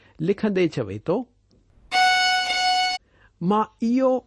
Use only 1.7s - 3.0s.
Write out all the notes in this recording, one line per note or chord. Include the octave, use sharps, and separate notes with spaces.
F#5
F#5